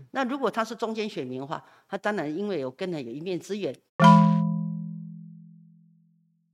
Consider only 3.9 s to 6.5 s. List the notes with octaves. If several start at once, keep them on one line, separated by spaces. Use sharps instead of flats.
E3 G#3 B5